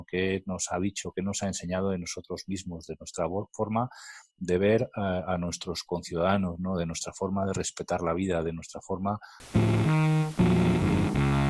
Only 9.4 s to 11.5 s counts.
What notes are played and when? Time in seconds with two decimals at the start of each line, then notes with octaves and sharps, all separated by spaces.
9.55 D2 A2 F3
9.85 D#3
10.39 E2 A#2 F3 F#3
10.79 G1 F2 G#2
11.15 C#2 C#3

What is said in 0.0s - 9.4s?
qué nos ha dicho, qué nos ha enseñado de nosotros mismos, de nuestra forma de ver a, a nuestros conciudadanos, ¿no? de nuestra forma de respetar la vida, de nuestra forma